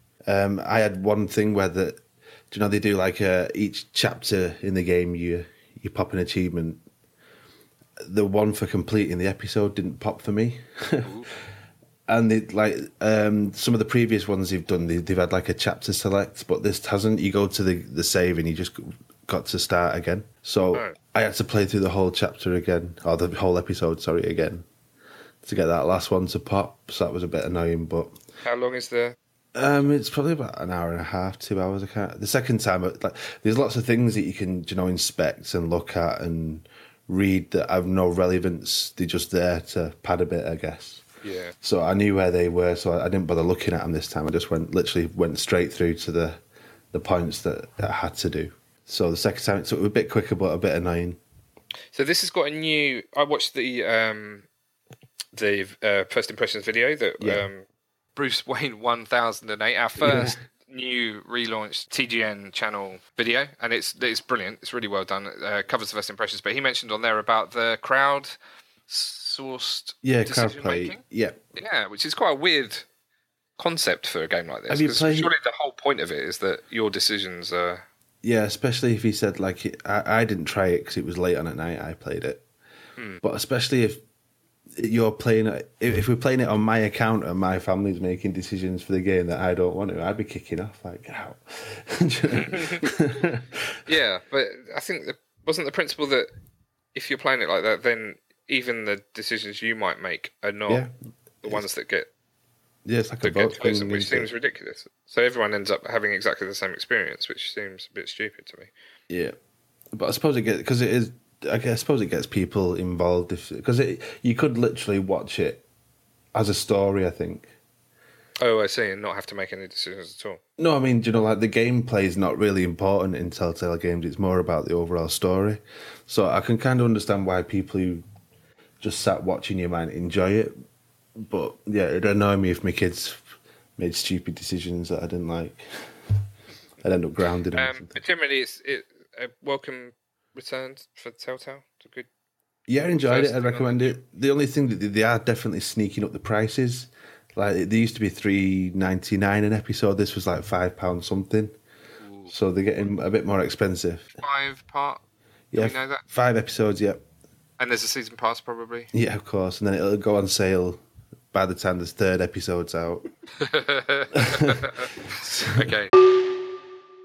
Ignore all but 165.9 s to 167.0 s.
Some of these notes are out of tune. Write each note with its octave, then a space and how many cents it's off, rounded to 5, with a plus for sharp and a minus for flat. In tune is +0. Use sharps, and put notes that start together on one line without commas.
F#4 +10